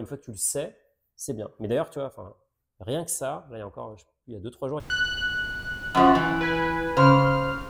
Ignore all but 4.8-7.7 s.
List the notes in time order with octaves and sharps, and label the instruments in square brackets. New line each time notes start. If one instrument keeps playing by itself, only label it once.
[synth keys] F#6
[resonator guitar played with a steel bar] F#2 F3
E3
[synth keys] B4 G#5
[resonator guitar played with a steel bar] C#3 C5 [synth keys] F6